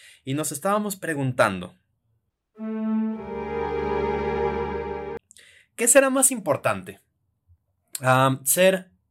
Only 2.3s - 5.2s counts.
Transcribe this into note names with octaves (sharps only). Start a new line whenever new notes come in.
A3
D2 G3 G#4 A#4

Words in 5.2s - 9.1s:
¿qué será más importante? Ah, ¿Ser